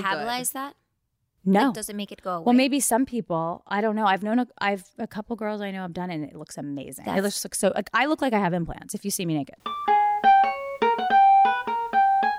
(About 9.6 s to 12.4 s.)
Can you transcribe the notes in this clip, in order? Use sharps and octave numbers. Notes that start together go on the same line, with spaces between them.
D6
G#4
G5
C#5
A#4
F#5
G5
B4
A#4
G5
G#5